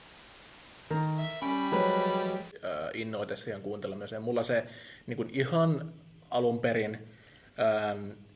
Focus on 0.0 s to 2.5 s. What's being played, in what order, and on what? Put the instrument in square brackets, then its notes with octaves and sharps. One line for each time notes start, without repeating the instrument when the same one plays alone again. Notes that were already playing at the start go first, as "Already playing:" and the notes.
[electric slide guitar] D#3 [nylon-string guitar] A#4
[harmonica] E5
[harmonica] G3 B5 [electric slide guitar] C#4 G5
[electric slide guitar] F3 [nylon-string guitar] F#3 G#3 B4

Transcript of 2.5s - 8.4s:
innoite siihen kuuntelemiseen. Mulla se niin kuin ihan alun perin ähm,